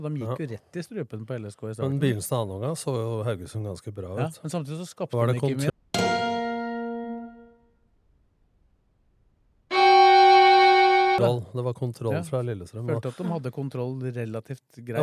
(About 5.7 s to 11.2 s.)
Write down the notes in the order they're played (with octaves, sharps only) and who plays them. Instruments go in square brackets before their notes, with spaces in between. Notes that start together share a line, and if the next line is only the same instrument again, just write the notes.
[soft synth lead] A#3 [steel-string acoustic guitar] A#4 F5
[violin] F#4 G5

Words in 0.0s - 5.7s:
De gikk Ja. jo rett i strupen på LSK i starten. Men begynnelsen av andre omgang så jo Haugesund ganske bra ut. Ja, men samtidig så skapte de ikke ikke mye.